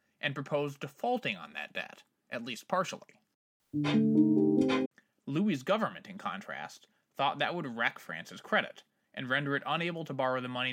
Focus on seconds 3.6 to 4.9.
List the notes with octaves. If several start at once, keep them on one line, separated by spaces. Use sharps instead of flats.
D3
A3
D#4
G4
C4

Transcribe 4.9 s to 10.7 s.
Louis's government, in contrast, thought that would wreck France's credit and render it unable to borrow the money